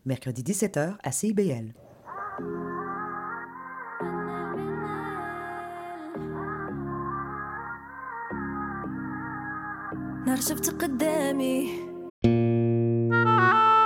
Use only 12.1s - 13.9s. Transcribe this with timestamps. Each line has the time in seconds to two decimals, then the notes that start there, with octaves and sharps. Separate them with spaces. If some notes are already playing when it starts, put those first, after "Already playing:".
12.24 A#2
13.12 A#4
13.26 A4
13.39 F#4
13.52 A4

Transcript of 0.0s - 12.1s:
Mercredi 17h à CIBL. نهار شفت قدامي